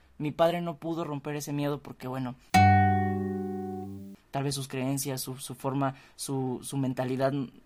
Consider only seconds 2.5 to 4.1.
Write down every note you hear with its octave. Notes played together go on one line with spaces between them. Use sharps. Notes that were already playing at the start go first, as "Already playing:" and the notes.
G2 F#4